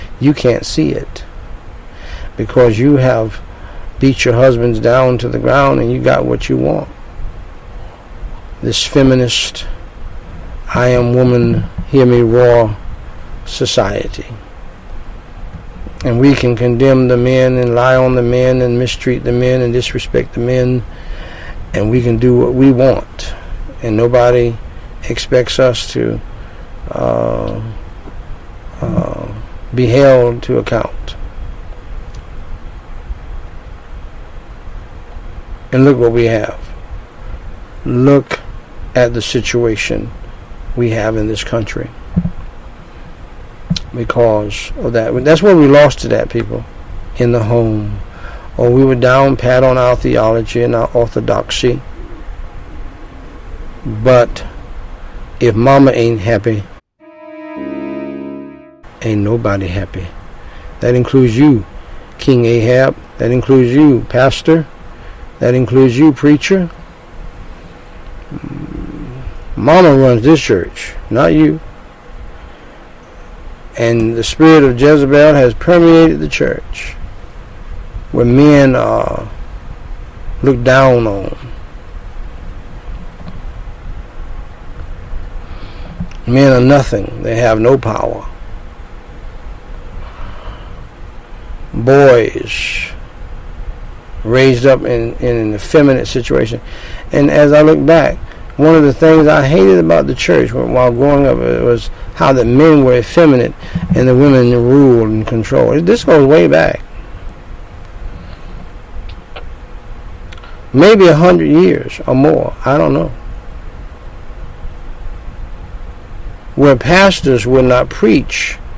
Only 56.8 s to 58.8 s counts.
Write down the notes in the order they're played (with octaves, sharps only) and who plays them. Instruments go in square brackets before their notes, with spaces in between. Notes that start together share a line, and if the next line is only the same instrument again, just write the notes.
[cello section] D#4 E4
[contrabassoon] C#2